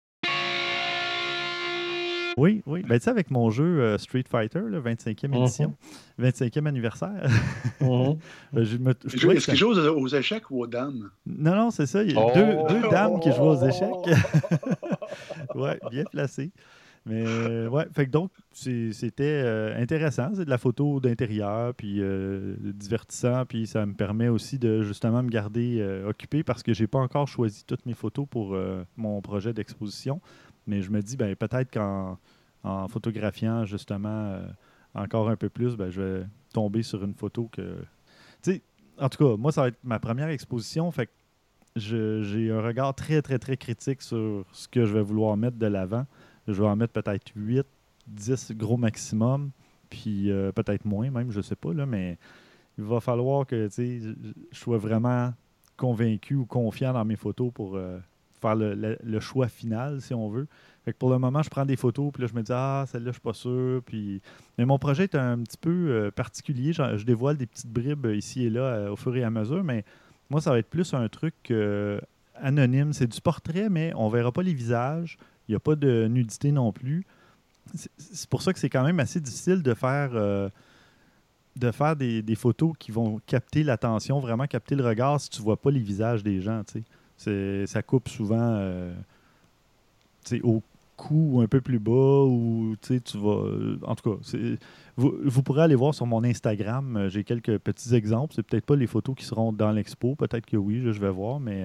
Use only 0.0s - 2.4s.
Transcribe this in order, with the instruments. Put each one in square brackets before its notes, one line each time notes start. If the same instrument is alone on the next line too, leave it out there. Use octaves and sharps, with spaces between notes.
[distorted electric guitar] F4 C#5